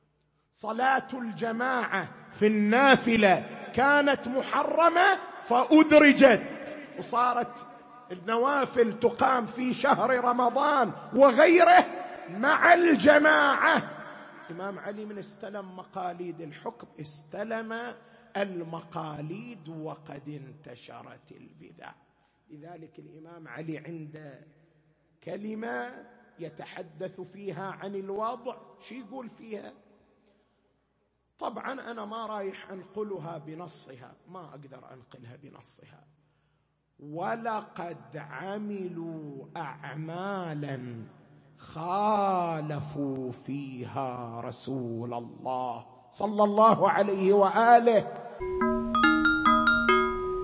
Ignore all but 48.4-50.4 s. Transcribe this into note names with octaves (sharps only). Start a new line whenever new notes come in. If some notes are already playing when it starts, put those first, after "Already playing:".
Already playing: F#4
A#3
D#6
D#4 F6
F6
A#3 D#6
F6
F#4 D#6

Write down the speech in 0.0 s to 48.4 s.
صلاة الجماعة في النافلة كانت محرمة فأدرجت وصارت النوافل تقام في شهر رمضان وغيره مع الجماعة. الامام علي من استلم مقاليد الحكم استلم المقاليد وقد انتشرت البدع. لذلك الإمام علي عند كلمة يتحدث فيها عن الوضع شو يقول فيها؟ طبعا أنا ما رايح أنقلها بنصها ما أقدر أنقلها بنصها. ولقد عملوا اعمالا خالفوا فيها رسول الله صلى الله عليه وآله.